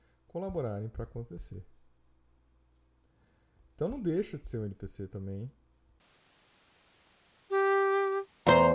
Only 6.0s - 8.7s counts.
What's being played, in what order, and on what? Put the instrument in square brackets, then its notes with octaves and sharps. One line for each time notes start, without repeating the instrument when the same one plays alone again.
[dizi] G4
[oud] E2 C5 [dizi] A#5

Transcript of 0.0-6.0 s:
colaborarem para acontecer. Então não deixa de ser um NPC também,